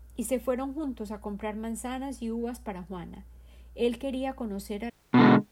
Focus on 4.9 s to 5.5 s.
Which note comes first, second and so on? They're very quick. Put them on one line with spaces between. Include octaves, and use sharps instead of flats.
B2 D3 G#3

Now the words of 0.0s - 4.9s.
y se fueron juntos a comprar manzanas y uvas para Juana. Él quería conocer a